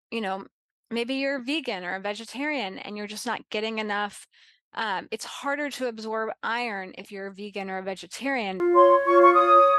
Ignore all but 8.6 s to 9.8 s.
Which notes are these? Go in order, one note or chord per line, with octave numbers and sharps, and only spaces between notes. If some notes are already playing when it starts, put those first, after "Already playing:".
Already playing: F4
C#5 C6
F4 C#6
C#6
C#5 D#6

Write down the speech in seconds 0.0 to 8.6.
you know, maybe you're vegan or a vegetarian and you're just not getting enough um, it's harder to absorb iron if you're a vegan or a vegetarian